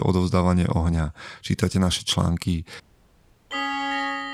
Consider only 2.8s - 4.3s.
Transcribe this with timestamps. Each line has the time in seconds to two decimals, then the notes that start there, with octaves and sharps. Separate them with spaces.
3.51 C#4 C#5 D#6 B6 G7
3.91 A#6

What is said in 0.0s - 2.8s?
odovzdávanie ohňa, čítate naše články,